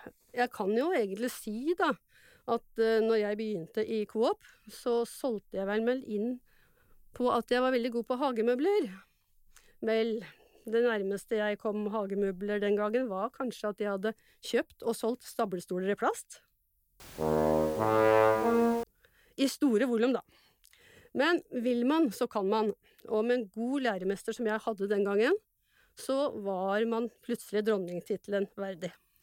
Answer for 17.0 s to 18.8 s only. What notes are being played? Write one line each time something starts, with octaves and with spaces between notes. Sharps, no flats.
D#2
A2
A#3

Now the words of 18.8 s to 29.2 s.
I store volum, da. Men vil man, så kan man, og med en god læremester som jeg hadde den gangen, så var man plutselig dronningtittelen verdig.